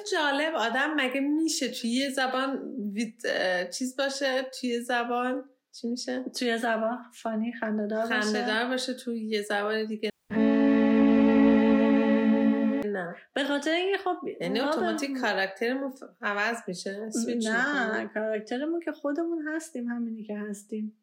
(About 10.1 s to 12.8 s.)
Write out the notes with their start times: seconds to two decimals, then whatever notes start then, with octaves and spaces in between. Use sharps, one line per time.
10.34 A3 C#4